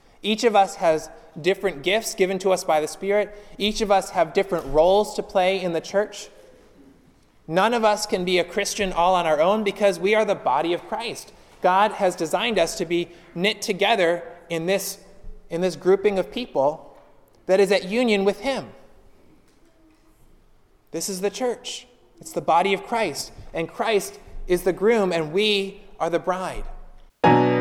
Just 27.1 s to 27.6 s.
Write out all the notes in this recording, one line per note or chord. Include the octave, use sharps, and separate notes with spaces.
B2 F#3 B3 D4 G#5 A#5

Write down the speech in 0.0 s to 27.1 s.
Each of us has different gifts given to us by the Spirit. Each of us have different roles to play in the church. None of us can be a Christian all on our own because we are the body of Christ. God has designed us to be knit together in this, in this grouping of people that is at union with Him. This is the church, it's the body of Christ. And Christ is the groom, and we are the bride.